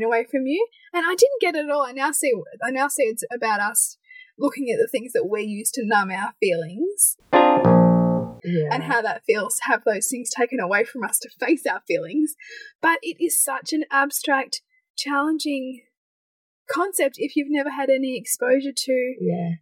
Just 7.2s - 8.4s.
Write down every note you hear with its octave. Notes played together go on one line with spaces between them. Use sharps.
C4 D4 F4 G#4 G#5 A#5
A#1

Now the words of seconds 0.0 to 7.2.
away from you. And I didn't get it at all. I now see I now see it's about us looking at the things that we use to numb our feelings